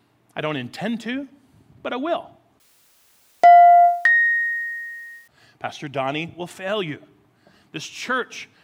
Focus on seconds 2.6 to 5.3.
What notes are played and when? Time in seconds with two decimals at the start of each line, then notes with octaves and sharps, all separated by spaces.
3.44 F5
4.05 A#6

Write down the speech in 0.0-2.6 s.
I don't intend to, but I will.